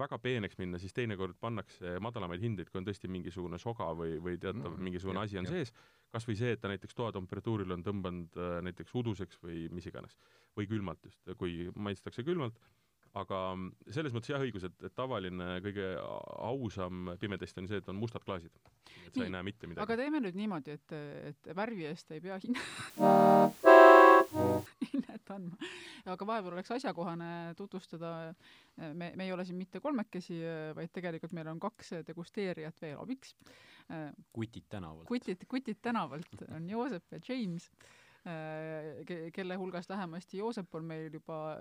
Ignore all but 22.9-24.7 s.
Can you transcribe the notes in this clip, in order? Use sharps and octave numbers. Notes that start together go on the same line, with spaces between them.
D#3 G3 A#3 D#4
E4 F#4 G4 C5 C#5 E5
G2 B2 D#4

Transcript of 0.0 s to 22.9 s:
väga peeneks minna, siis teinekord pannakse madalamaid hindeid, kui on tõesti mingisugune soga või, või teatav mm, mingisugune asi on jah. sees, kas või see, et ta näiteks toatemperatuuril on tõmbanud äh, näiteks uduseks või mis iganes. või külmalt just, kui maitstakse külmalt, aga selles mõttes jah, õigus, et, et tavaline kõige ausam pimetest on see, et on mustad klaasid. et sa nii, ei näe mitte midagi. aga teeme nüüd niimoodi, et, et värvi eest ei pea hinne,